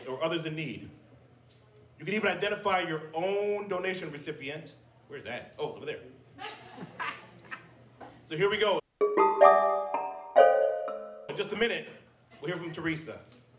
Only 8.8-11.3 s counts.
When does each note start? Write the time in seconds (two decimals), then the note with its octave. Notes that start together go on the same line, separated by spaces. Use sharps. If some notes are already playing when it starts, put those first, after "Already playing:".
9.01 G#4
9.17 F4 G4 A5 D#6
9.41 D5 E5 F#5 G#5 D6 D#6
9.94 A#5
10.36 A4 C5 C#5 D#5 F5 G5
10.88 E6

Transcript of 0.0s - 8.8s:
or others in need. You can even identify your own donation recipient. Where's that? Oh, over there. so here we go.